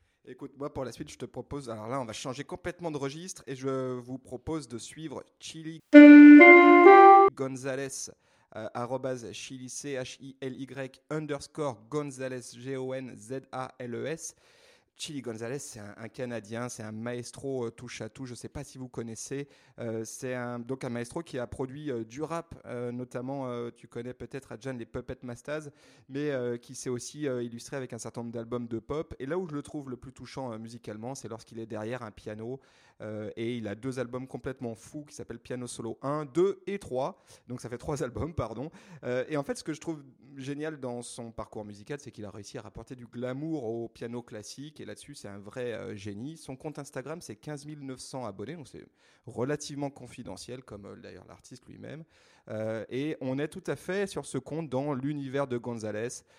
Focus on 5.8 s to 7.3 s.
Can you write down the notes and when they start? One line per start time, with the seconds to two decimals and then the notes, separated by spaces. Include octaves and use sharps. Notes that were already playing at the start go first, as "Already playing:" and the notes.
5.94 D4
6.40 F4
6.85 G4